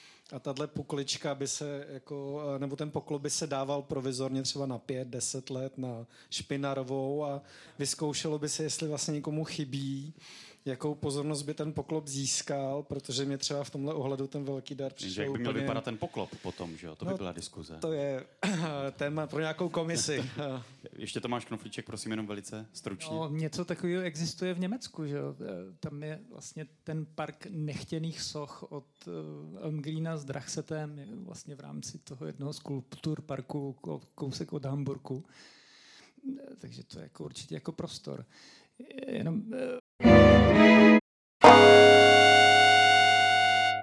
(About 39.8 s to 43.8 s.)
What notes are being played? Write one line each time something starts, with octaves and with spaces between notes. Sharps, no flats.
D#2 G#2 B3 F4 D5
A3 D#4 E4 G#4 B4
G#2 C#3 G#3 B3 C#4 D#4 F5 F#5